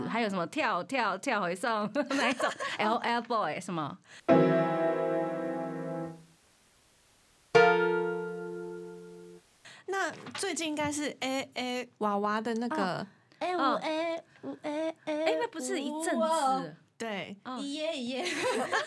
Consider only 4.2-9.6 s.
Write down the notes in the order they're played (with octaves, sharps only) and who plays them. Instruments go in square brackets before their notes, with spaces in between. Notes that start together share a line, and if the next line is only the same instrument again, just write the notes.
[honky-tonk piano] D#3 E3 F#3 C4 E4
[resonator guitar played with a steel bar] F3 F4 A4 A#4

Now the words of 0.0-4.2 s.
还有什么跳跳跳回送哪一种 L L Boy 什么？